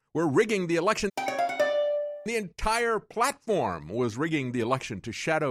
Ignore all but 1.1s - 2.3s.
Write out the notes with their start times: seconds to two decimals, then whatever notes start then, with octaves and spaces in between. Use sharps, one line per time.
1.17 G5
1.28 C#5
1.38 F5
1.49 F#5
1.59 D5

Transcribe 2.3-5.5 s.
The entire platform was rigging the election to shadow